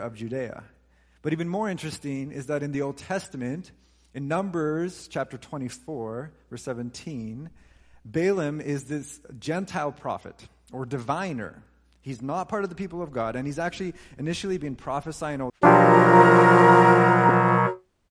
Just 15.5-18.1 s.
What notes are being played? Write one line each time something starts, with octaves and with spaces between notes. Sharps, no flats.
B2 F3 F#3 D4 F4 G4 A#4 A#5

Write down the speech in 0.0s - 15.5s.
of Judea. But even more interesting is that in the Old Testament, in Numbers chapter 24, verse 17, Balaam is this Gentile prophet or diviner. He's not part of the people of God, and he's actually initially been prophesying all